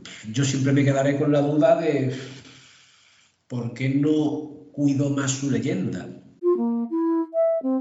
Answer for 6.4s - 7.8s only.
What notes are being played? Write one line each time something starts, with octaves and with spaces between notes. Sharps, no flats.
F4
A#3
E4
E5
C4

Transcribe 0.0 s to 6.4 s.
yo siempre me quedaré con la duda de por qué no cuido más su leyenda,